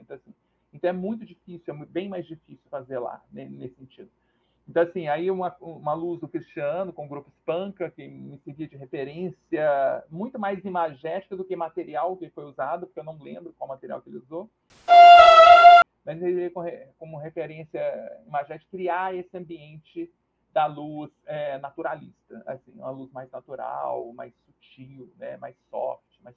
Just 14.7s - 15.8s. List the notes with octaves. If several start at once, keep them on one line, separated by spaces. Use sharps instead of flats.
F5
E5
F5